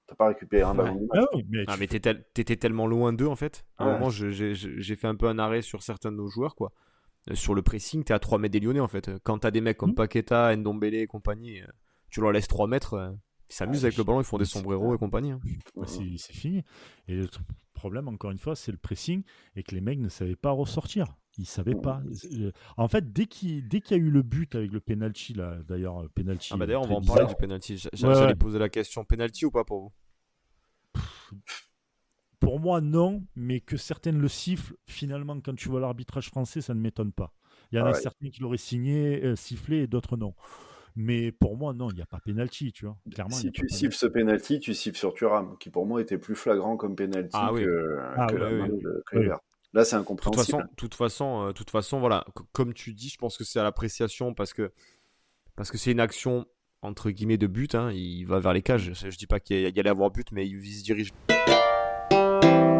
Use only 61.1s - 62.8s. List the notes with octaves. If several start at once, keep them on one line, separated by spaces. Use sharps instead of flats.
B4 E5
A#4 D5 F5 G5
G3
E3 C4